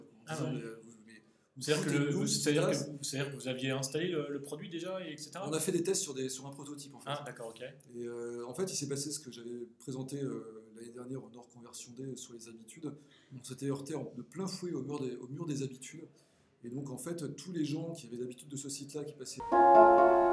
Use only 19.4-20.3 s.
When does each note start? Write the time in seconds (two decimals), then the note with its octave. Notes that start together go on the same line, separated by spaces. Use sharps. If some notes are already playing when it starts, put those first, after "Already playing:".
Already playing: A#4
19.52 C#4 F4
19.74 A3 F4
19.98 F4 F#4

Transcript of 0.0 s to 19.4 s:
En ah c'est-à-dire que, que, vous aviez installé le, produit déjà, et etc. On a fait des tests sur, des, sur un prototype en fait. Ah, d'accord, ok. Et euh, en fait, il s'est passé ce que j'avais présenté euh, l'année dernière au Nord Conversion D sur les habitudes. On s'était heurté de plein fouet au mur, des, au mur des habitudes. Et donc, en fait, tous les gens qui avaient l'habitude de ce site-là, qui passaient